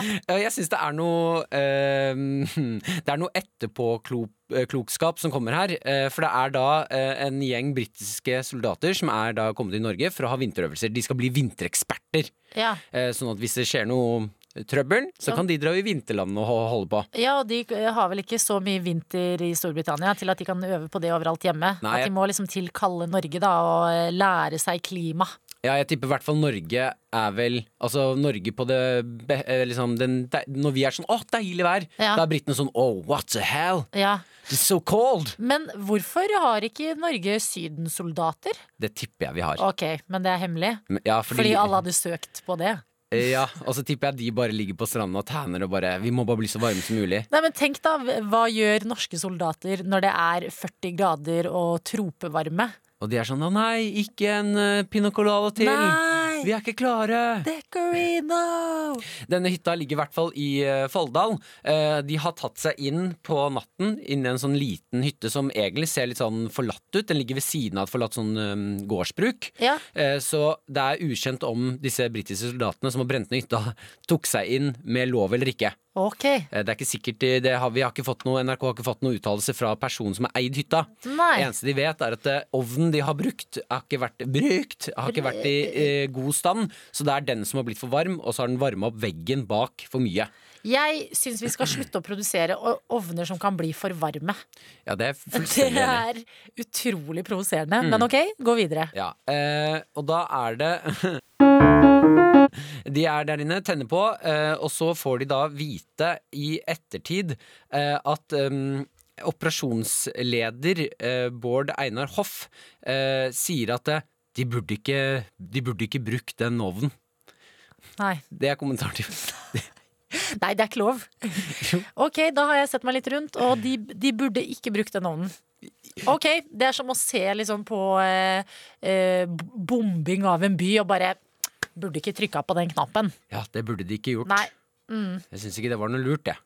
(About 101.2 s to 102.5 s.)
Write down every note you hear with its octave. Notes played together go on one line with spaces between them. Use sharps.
C#4
D2
C#4
D#3
F4
C#4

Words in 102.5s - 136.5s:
De er der inne, tenner på, eh, og så får de da vite i ettertid eh, at eh, operasjonsleder eh, Bård Einar Hoff sier at de burde ikke, de burde ikke brukt den ovnen. Nei. Det er kommentaren til Nei, det er ikke lov. Ok, da har jeg sett meg litt rundt, og de, de burde ikke brukt den ovnen. Ok, det er som å se liksom på eh, eh, bombing av en by og bare Burde ikke trykka på den knappen. Ja, det burde de ikke gjort. Nei. Jeg syns ikke det var noe lurt, jeg.